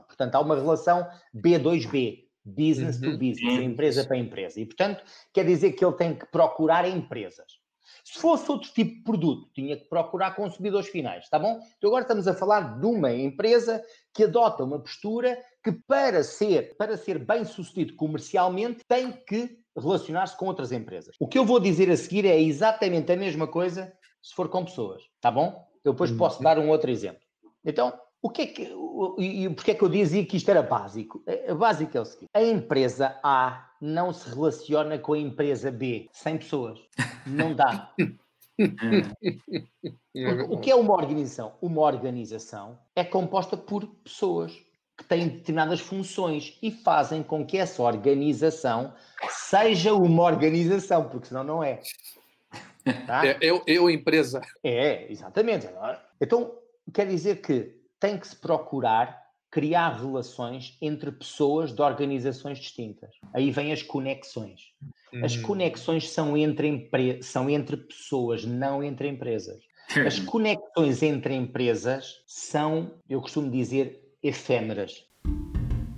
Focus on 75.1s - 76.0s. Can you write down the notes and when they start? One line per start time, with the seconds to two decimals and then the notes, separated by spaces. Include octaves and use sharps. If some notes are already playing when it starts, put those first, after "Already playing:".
75.25 D4 E4
75.55 A#1 B2
75.70 A#2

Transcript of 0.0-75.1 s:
Portanto, há uma relação B2B, business uhum. to business, empresa para empresa. E, portanto, quer dizer que ele tem que procurar empresas. Se fosse outro tipo de produto, tinha que procurar consumidores finais, tá bom? Então agora estamos a falar de uma empresa que adota uma postura que para ser, para ser bem sucedido comercialmente tem que relacionar-se com outras empresas. O que eu vou dizer a seguir é exatamente a mesma coisa se for com pessoas, tá bom? Eu depois posso dar um outro exemplo. Então, o que é que, e porquê é que eu dizia que isto era básico? É, básico é o seguinte: a empresa A não se relaciona com a empresa B sem pessoas. Não dá. o que é uma organização? Uma organização é composta por pessoas que têm determinadas funções e fazem com que essa organização seja uma organização, porque senão não é. Tá? É, eu, eu, empresa. É, exatamente. Então, quer dizer que tem que se procurar criar relações entre pessoas de organizações distintas. Aí vêm as conexões. As hum. conexões são entre, empre... são entre pessoas, não entre empresas. As conexões entre empresas são, eu costumo dizer, efêmeras.